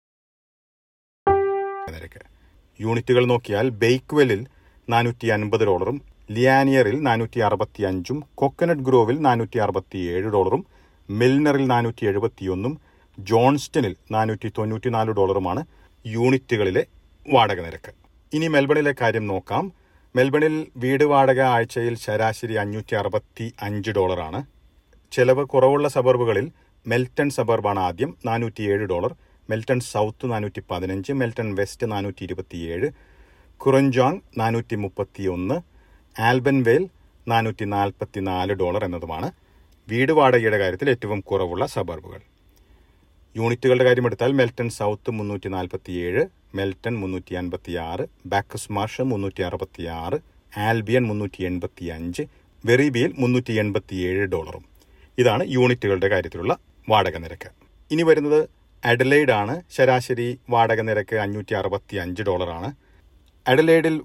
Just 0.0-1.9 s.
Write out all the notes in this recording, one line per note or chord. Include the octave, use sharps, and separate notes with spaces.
G4